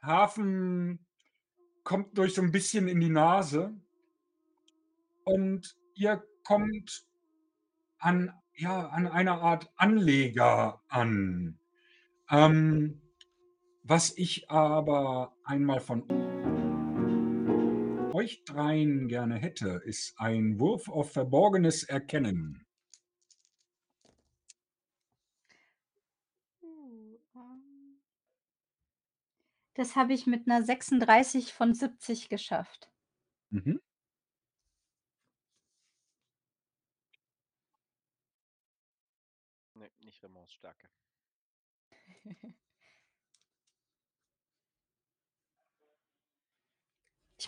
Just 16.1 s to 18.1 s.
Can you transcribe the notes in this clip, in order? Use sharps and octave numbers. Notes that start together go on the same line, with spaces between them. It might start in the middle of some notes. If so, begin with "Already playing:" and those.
Already playing: B2 F#3 C#4
D#2 D#3 A#3
A#2 F#3 A#3
B1 B2 A#3 F4 G#4
B3 F#4